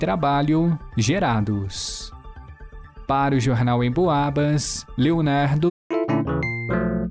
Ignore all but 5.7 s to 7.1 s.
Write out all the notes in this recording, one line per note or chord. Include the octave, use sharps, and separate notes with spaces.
E4 F4 A4 E5
A#2 D3 A3 C#4 D4 E4
D#2 C#3 E3
A#2 C7
B1 F3 F#3 A3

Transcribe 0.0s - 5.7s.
trabalho gerados. Para o Jornal em Boabas, Leonardo